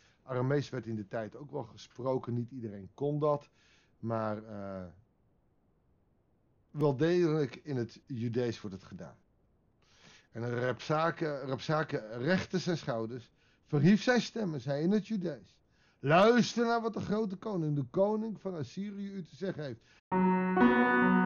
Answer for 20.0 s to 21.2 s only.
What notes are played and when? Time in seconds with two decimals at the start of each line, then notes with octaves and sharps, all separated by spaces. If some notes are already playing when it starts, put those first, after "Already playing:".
20.12 F#3
20.56 B3 F#4
21.02 F#3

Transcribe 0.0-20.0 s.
Aramees werd in de tijd ook wel gesproken, niet iedereen kon dat. Maar uh, wel degelijk in het Judees wordt het gedaan. En Rapsake, rechtte zijn schouders, verhief zijn stem en zei in het Judees. Luister naar wat de grote koning, de koning van Assyrië, u te zeggen heeft.